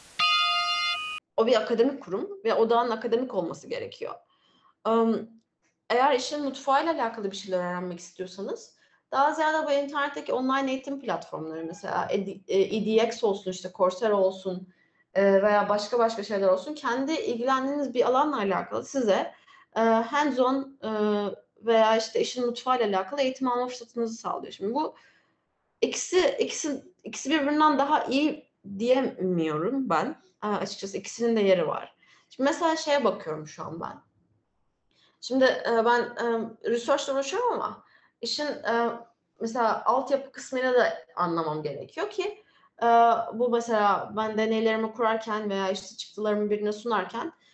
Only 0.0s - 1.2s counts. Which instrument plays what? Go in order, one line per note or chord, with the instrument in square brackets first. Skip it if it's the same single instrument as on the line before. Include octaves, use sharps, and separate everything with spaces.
[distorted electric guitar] F5 [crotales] D#6 D#7 F#7